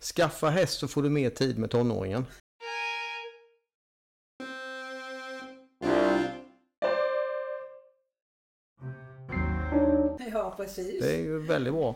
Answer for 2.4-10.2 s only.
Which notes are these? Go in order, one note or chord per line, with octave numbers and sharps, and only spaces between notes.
A#4 G#5
C4
C2 C4 D4 F4
C5 D5
C3
G#1 D#2 F#3 C4 C7
D4 D#4 C#5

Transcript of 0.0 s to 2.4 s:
Skaffa häst så får du mer tid med tonåringen.